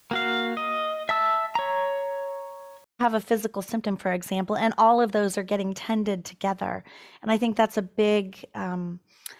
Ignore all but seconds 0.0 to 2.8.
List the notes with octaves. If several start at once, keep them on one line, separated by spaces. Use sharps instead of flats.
A#3 F#4 F5
D#5
E5 A5 E6
C#5 A#5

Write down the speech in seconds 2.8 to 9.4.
have a physical symptom, for example, and all of those are getting tended together. And I think that's a big, um,